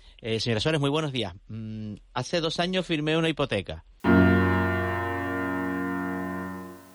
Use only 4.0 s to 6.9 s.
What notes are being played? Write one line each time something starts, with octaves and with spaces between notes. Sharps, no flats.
F#2 A#2